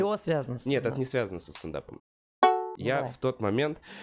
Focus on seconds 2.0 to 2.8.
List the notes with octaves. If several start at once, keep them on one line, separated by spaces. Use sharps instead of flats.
F#4 A4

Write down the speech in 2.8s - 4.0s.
Я Давай. в тот момент,